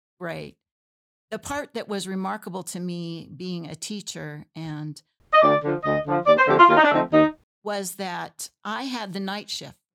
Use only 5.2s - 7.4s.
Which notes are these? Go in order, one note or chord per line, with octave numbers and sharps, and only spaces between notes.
D#5
D2 D5
D3 F3
D2 D#5
D3 F3
D#2 D5
C5
D3 F3 A3 C4 G4
F4
D#2 F4
D#4
D4
D3 F3 A3 C4 D#4
D#2 D#4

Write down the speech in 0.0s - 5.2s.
great. The part that was remarkable to me being a teacher and